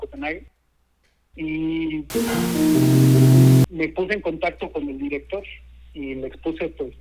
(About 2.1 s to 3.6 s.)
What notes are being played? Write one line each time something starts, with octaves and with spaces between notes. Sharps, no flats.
A#3
F3
D#4
C3
C3
C3
F3